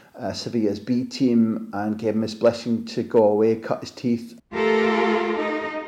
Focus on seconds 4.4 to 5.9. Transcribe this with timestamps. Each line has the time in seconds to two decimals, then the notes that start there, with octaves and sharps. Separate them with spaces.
4.52 A3 F4 G4 A4 A#4
5.38 D#4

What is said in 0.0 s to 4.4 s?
uh, Sevilla's B team, and gave him his blessing to go away, cut his teeth,